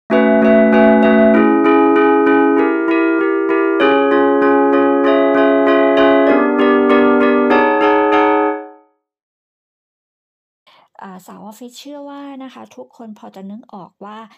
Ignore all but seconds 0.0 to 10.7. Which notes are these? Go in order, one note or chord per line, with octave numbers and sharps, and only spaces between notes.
A3 C#4 F#4 B4 E5
A3 C#4 F#4 B4 E5
A3 C#4 F#4 B4 E5
A3 C#4 F#4 B4 E5
C#4 E4 G#4
C#4 E4 G#4
C#4 E4 G#4
C#4 E4 G#4
E4 G4 A#4
E4 G4 A#4
E4 G4 A#4
E4 G4 A#4
C#4 F4 G#4 C#5
C#4 F4 G#4 C#5
C#4 F4 G#4 C#5
C#4 F4 G#4 C#5
C#4 F4 G#4 C#5 E5
C#4 F4 G#4 C#5 E5
C#4 F4 G#4 C#5 E5
C#4 F4 G#4 C#5 E5
B3 D4 G4 A#4 D5
B3 D4 G4 A#4 D5
B3 D4 G4 A#4 D5
B3 D4 G4 A#4 D5
D#4 G#4 C#5 F#5 A5
D#4 G#4 C#5 F#5 A5
D#4 G#4 C#5 F#5 A5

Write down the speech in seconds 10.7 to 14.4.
สาวออฟฟิศเชื่อว่านะคะ ทุกคนพอจะนึกออกว่า